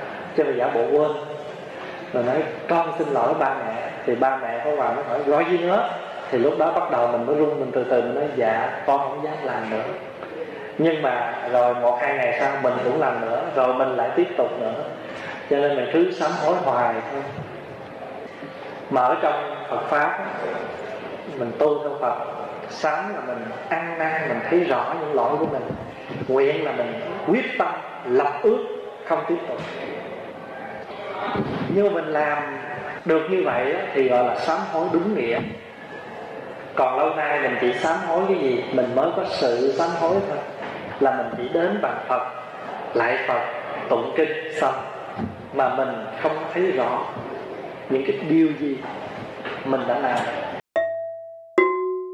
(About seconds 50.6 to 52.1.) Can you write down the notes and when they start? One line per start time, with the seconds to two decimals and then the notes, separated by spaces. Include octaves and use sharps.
50.76 E5
51.58 F#4